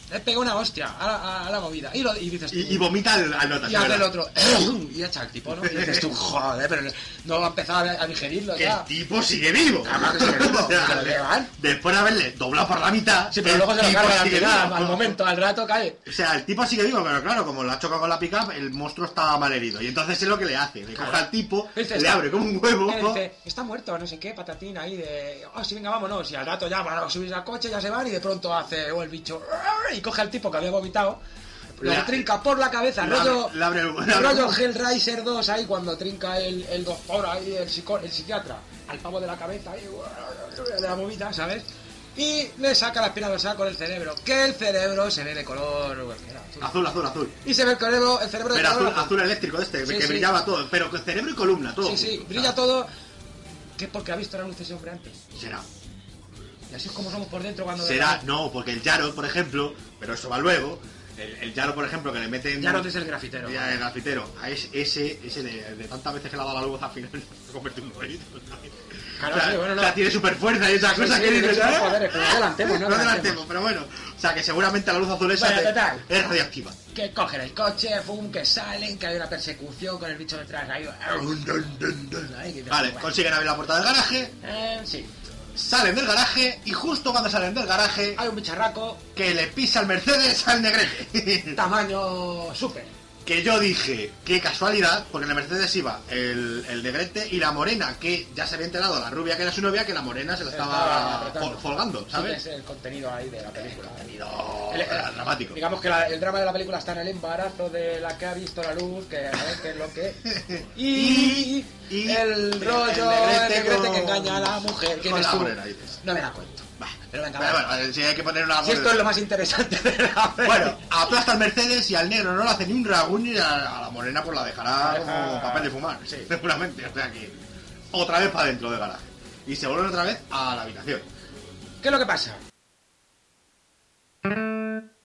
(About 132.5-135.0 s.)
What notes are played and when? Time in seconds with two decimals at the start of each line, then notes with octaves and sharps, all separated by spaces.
134.25 G3
134.30 G#3
134.36 A3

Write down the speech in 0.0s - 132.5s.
Le pega una hostia a la, a- a la movida. Y, lo, y dices tú. Y, y vomita al, al y hace el otro. y echa el tipo, ¿no? Y dices tú, joder, pero no va a empezar a, a digerirlo Que ya. el tipo sigue vivo. Claro que sigue vivo, O sea, que lo llevan. después de haberle doblado por la mitad. Sí, pero luego se lo carga al al momento, al rato cae. O sea, el tipo sigue vivo, pero claro, como lo ha chocado con la pick el monstruo estaba mal herido. Y entonces es lo que le hace. Le coge al tipo, Dice, le está- abre como un huevo. Dice, está muerto, no sé qué, patatín ahí de. Oh, sí, venga, vámonos. Y al rato ya van a subir al coche, ya se van y de pronto hace oh, el bicho. Y coge al tipo que había vomitado. Lo Le- trinca por la cabeza, le rollo, abre- rollo Hellraiser 2 ahí cuando trinca el, el doctor ahí, el, psico- el psiquiatra, al pavo de la cabeza ahí, de la movida, ¿sabes? Y le saca la espina dorsal con el cerebro, que el cerebro se ve de color... que azul. Azul, azul, azul. Y se ve el cerebro, el cerebro de Pero color azul, azul eléctrico este, Sí, que sí. brillaba todo. Pero con cerebro y columna, todo. Sí, brilla todo. ¿Qué? Porque ha visto la luz ese hombre antes. Será. Y así es como somos por dentro cuando... Será, no, porque el Yaro, por ejemplo, pero eso va luego. El, el Yaro, por ejemplo, que le meten. Ya no es el grafitero. Ya, el grafitero. A ese, ese, ese de, de tantas veces que le ha dado la luz al final se convierte en un. Claro, o sea, sí, bueno, no. o sea, tiene super fuerza y esa Sí, cosa sí, que dices, super ¿eh? poderes, pero no adelantemos, no No adelantemos. pero bueno. O sea, que seguramente la luz azul esa Bueno, te- total. es radiactiva. Que cogen el coche, fum, que salen, que hay una persecución con el bicho detrás. Ahí, Vale, consiguen abrir la puerta del garaje. Eh, sí. Salen del garaje y justo cuando salen del garaje, Hay un bicharraco, que le pisa el Mercedes al negrete. tamaño súper. Que yo dije, qué casualidad, porque en el Mercedes iba el, el negrete y la morena, que ya se había enterado, la rubia que era su novia, que la morena se la Estaba folgando, Sí, ¿sabes? es el contenido ahí de la película. Contenido El- el- dramático. Digamos que la- el drama de la película está en el embarazo de la que ha visto la luz, que a ver qué es lo que. Y, Y- el el rollo negrete el negrete con- que engaña a la mujer. ¿Quién con la morena, dices. No me da cuento. Bah, Pero venga, bueno, si hay que poner una Si esto es lo más interesante de la película. Bueno, aplasta al Mercedes y al negro no le hace ni un ragún y a, a la morena pues la dejará deja- como papel de fumar, Sí. seguramente. O sea que otra vez para dentro del garaje. Y se vuelven otra vez a la habitación. ¿Qué es lo que pasa?